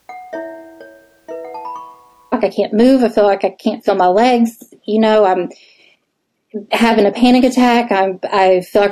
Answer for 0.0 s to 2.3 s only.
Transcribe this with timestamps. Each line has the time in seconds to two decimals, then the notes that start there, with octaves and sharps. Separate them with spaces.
0.09 F#5
0.33 E4 C#5 E5
0.80 C#5
1.28 E4 B4 E5
1.45 F#5
1.54 A5
1.65 B5
1.76 C#6